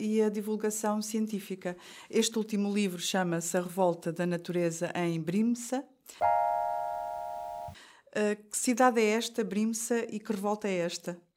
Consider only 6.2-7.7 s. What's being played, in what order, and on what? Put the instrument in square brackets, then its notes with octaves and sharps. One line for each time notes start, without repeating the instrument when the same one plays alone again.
[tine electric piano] D#5 F5 G#5 A#5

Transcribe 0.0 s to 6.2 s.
e a divulgação científica. Este último livro chama-se A Revolta da Natureza em Brimsa,